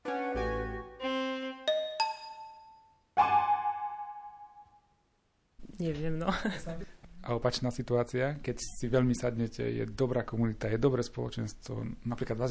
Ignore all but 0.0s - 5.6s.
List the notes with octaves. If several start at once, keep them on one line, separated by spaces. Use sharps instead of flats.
C#4 D4 B4 F#5
A1 F#4 G4 G#5
C4
D#5
A5
F#5 G#5 A5 C6 D6